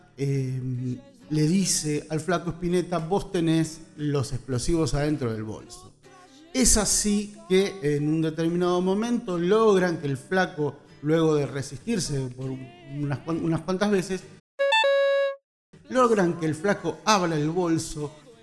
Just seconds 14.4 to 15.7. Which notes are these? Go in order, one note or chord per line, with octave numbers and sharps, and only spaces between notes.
C#5
A5
C#5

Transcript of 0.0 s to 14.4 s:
le dice al flaco Spinetta, vos tenés los explosivos adentro del bolso. Es así que en un determinado momento logran que el flaco, luego de resistirse por unas, cuantas veces,